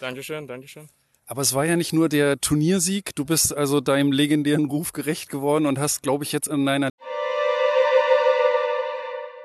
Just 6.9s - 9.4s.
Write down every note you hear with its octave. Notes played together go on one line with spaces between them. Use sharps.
B4 C5 D5 A#5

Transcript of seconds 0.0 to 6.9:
Dankeschön, Dankeschön. Aber es war ja nicht nur der Turniersieg. Du bist also deinem legendären Ruf gerecht geworden und hast, glaube ich, jetzt in deiner